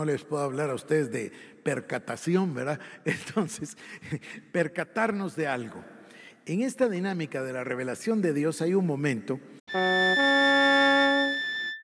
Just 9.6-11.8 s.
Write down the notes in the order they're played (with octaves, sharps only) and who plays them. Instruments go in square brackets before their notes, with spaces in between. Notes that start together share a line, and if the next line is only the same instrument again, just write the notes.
[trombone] F#3 [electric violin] A6
[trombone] C#4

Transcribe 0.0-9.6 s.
les puedo hablar a ustedes de percatación, ¿verdad? Entonces, percatarnos de algo. En esta dinámica de la revelación de Dios hay un momento